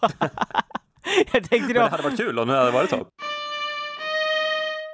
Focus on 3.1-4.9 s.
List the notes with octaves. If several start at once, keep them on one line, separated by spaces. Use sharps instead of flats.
D5
D#5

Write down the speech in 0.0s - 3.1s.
jag tänkte Men då... det hade varit kul om det hade varit så.